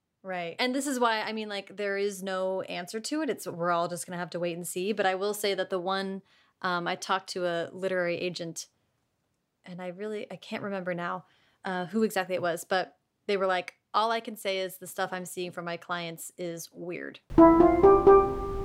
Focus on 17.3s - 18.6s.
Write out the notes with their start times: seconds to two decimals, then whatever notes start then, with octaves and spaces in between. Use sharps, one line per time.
17.38 E4
17.60 F4
17.83 G4
18.07 G4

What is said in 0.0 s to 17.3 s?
Right. And this is why I mean like there is no answer to it. It's we're all just going to have to wait and see, but I will say that the one um, I talked to a literary agent and I really I can't remember now uh, who exactly it was, but they were like all I can say is the stuff I'm seeing from my clients is weird.